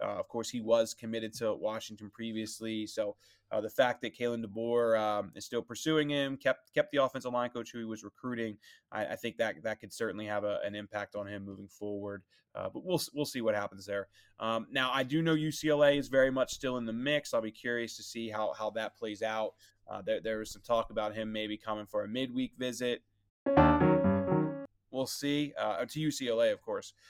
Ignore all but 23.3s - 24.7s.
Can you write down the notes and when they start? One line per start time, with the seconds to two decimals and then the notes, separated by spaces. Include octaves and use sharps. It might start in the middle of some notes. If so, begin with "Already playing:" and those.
23.46 C#4
23.57 D#2 D4
23.80 D#3 F#3 C#4
24.04 G2
24.27 D#3 F#3